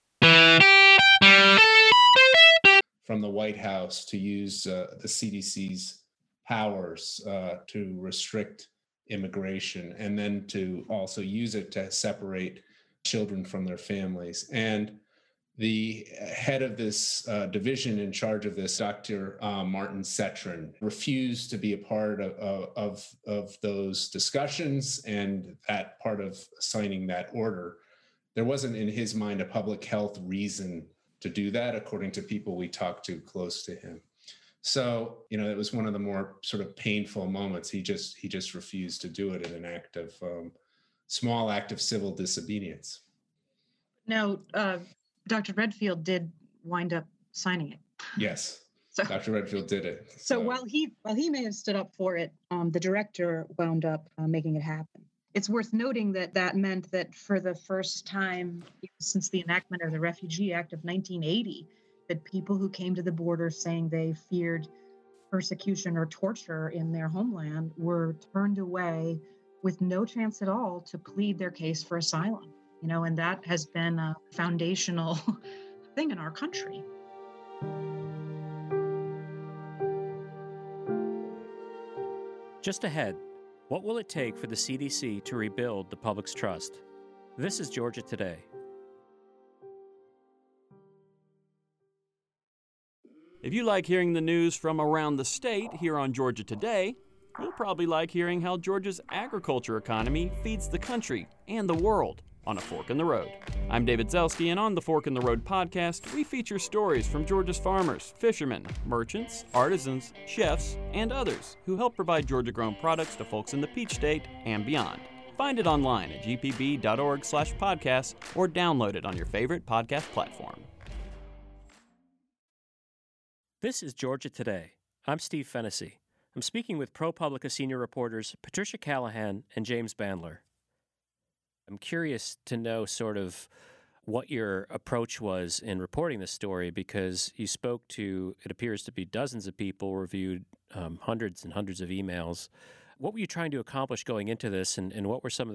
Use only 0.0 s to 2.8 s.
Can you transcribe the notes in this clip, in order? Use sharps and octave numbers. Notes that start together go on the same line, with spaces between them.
E3
G4
G5
G3
A4
B5
C5
E5
G4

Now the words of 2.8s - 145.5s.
from the White House to use uh, the CDC's powers uh, to restrict immigration and then to also use it to separate children from their families. And the head of this uh, division in charge of this, Dr. Uh, Martin Cetron, refused to be a part of, of, of those discussions and that part of signing that order. There wasn't in his mind a public health reason to do that, according to people we talked to close to him. So, you know, it was one of the more sort of painful moments. He just he just refused to do it in an act of um, small act of civil disobedience. Now, uh, Dr. Redfield did wind up signing it. Yes. So, Dr. Redfield did it. So, so, while he while he may have stood up for it, um, the director wound up uh, making it happen. It's worth noting that that meant that for the first time since the enactment of the Refugee Act of 1980, that people who came to the border saying they feared persecution or torture in their homeland were turned away with no chance at all to plead their case for asylum you know, and that has been a foundational thing in our country. Just ahead, what will it take for the CDC to rebuild the public's trust? This is Georgia Today. If you like hearing the news from around the state here on Georgia Today, you'll probably like hearing how Georgia's agriculture economy feeds the country and the world on A Fork in the Road. I'm David Zelski, and on the Fork in the Road podcast, we feature stories from Georgia's farmers, fishermen, merchants, artisans, chefs, and others who help provide Georgia grown products to folks in the Peach State and beyond. Find it online at gpb.org slash podcast or download it on your favorite podcast platform. This is Georgia Today. I'm Steve Fennessy. I'm speaking with ProPublica senior reporters Patricia Callahan and James Bandler. I'm curious to know sort of what your approach was in reporting this story because you spoke to, it appears to be dozens of people, reviewed um, hundreds and hundreds of emails. What were you trying to accomplish going into this, and, and what were some of